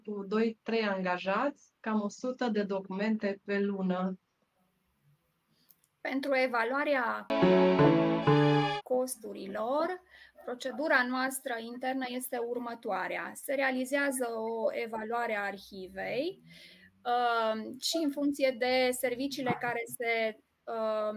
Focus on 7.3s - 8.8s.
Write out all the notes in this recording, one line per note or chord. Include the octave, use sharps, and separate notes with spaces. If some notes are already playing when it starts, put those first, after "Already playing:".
Already playing: A3 C#4 E4
F#3
D3
E3
D3 G#4 D5 G#5